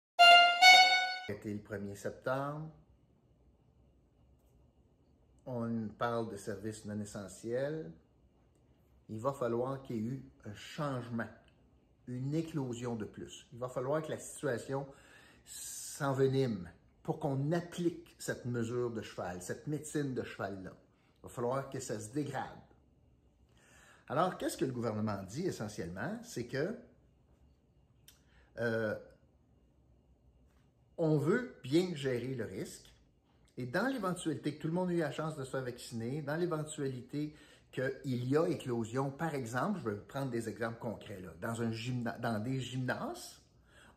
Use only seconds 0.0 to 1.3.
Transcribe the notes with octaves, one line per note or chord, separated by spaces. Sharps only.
F5
F#5